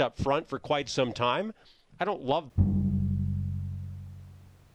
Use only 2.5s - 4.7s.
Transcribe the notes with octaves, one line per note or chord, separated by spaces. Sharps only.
F#1 F#2 B2 G3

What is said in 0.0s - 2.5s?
up front for quite some time. I don't love